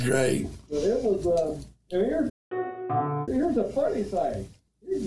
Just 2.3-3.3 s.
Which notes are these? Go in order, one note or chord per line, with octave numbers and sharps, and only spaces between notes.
F#4
D3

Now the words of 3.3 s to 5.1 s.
here's a funny thing. Here's